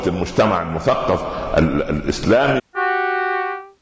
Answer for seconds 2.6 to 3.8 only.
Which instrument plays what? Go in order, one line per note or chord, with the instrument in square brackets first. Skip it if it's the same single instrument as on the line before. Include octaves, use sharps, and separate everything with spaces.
[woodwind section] F#4 [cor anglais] G4